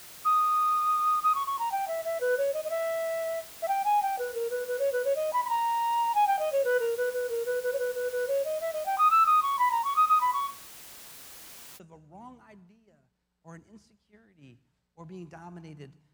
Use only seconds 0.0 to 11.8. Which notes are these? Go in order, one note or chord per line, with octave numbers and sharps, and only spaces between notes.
D#6
D#6
C#6
C#6
A#5
G5
E5
E5
B4
C#5
D#5
D#5
E5
E5
G5
G#5
G5
B4
A#4
B4
B4
C#5
B4
C#5
D#5
B5
B5
A#5
G#5
G5
D#5
C#5
B4
A#4
B4
B4
A#4
B4
B4
C#5
B4
B4
B4
C#5
D#5
E5
D#5
G5
D#6
E6
D#6
C#6
B5
A#5
C#6
D#6
D#6
B5
C#6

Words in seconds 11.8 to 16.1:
of a wrong idea or an insecurity or being dominated